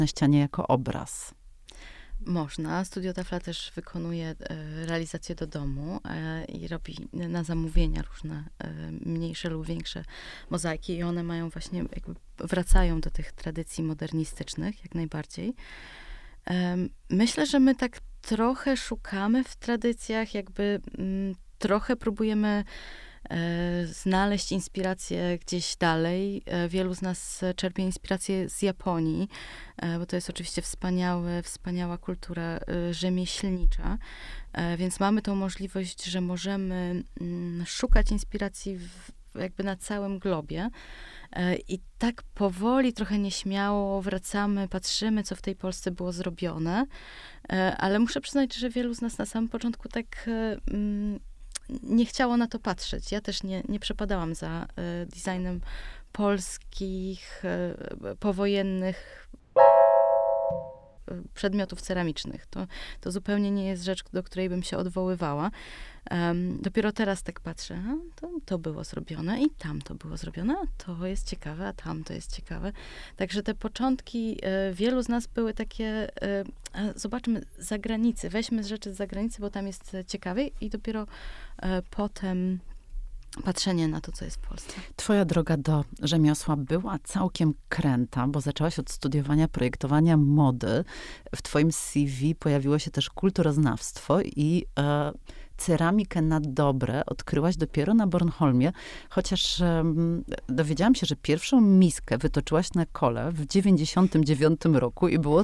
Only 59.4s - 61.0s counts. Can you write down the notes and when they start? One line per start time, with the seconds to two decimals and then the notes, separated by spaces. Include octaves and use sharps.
59.56 C5 C#5 E5 G#5 A#5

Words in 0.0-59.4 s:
na ścianie jako obraz. Można. Studio Tafla też wykonuje e, realizację do domu e, i robi na zamówienia różne e, mniejsze lub większe mozaiki i one mają właśnie, jakby wracają do tych tradycji modernistycznych jak najbardziej. Myślę, że my tak trochę szukamy w tradycjach, jakby mm, trochę próbujemy znaleźć inspirację gdzieś dalej. E, wielu z nas czerpie inspirację z Japonii, e, bo to jest oczywiście wspaniałe, wspaniała kultura rzemieślnicza, więc mamy tą możliwość, że możemy mm, szukać inspiracji w, jakby na całym globie. I tak powoli, trochę nieśmiało wracamy, patrzymy, co w tej Polsce było zrobione. Ale muszę przyznać, że wielu z nas na samym początku tak mm, nie chciało na to patrzeć. Ja też nie, nie przepadałam za y, designem polskich, y, powojennych